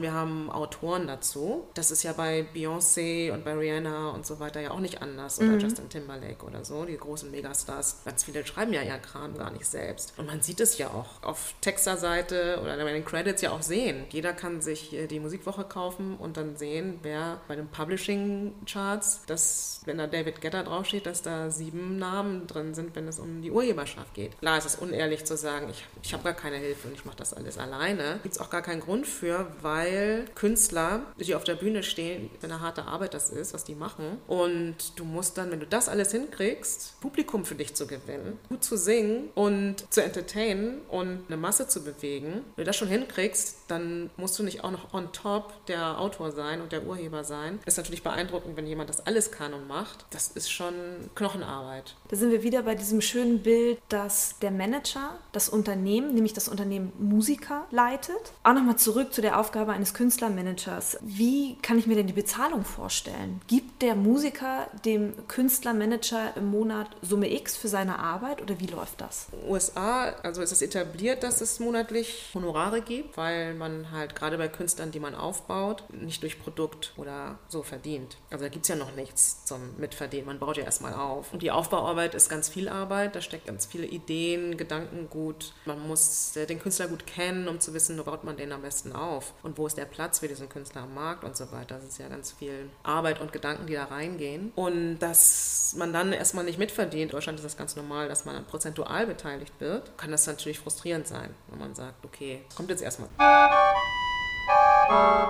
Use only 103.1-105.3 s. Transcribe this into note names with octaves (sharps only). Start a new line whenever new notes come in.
D4 F#5 G#5 D6
D5 G5 C#6
B5
C#5 D5 G5 G#5
G3 A3 G#4 C#6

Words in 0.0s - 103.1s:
wir haben Autoren dazu. Das ist ja bei Beyoncé und bei Rihanna und so weiter ja auch nicht anders oder mhm. Justin Timberlake oder so, die großen Megastars. Ganz viele schreiben ja ihr Kram gar nicht selbst. Und man sieht es ja auch auf Texter-Seite oder bei den Credits ja auch sehen. Jeder kann sich die Musikwoche kaufen und dann sehen, wer bei den Publishing-Charts, dass, wenn da David Getter draufsteht, dass da sieben Namen drin sind, wenn es um die Urheberschaft geht. Klar, es ist unehrlich zu sagen, ich, ich habe gar keine Hilfe und ich mache das alles alleine gibt es auch gar keinen Grund für, weil Künstler, die auf der Bühne stehen, eine harte Arbeit das ist, was die machen. Und du musst dann, wenn du das alles hinkriegst, Publikum für dich zu gewinnen, gut zu singen und zu entertainen und eine Masse zu bewegen, wenn du das schon hinkriegst, dann musst du nicht auch noch on top der Autor sein und der Urheber sein. Ist natürlich beeindruckend, wenn jemand das alles kann und macht. Das ist schon Knochenarbeit. Da sind wir wieder bei diesem schönen Bild, dass der Manager das Unternehmen, nämlich das Unternehmen Musiker, leitet. Auch nochmal zurück zu der Aufgabe eines Künstlermanagers. Wie kann ich mir denn die Bezahlung vorstellen? Gibt der Musiker dem Künstlermanager im Monat Summe X für seine Arbeit oder wie läuft das? In den USA, also ist es etabliert, dass es monatlich Honorare gibt, weil man halt gerade bei Künstlern, die man aufbaut, nicht durch Produkt oder so verdient. Also da gibt es ja noch nichts zum Mitverdienen. Man baut ja erstmal auf. Und die Aufbauarbeit ist ganz viel Arbeit. Da steckt ganz viele Ideen, Gedankengut. Man muss den Künstler gut kennen, um zu wissen, baut man den am besten auf? Und wo ist der Platz für diesen Künstler am Markt und so weiter? Das ist ja ganz viel Arbeit und Gedanken, die da reingehen. Und dass man dann erstmal nicht mitverdient, in Deutschland ist das ganz normal, dass man prozentual beteiligt wird, kann das natürlich frustrierend sein, wenn man sagt, okay, kommt jetzt erstmal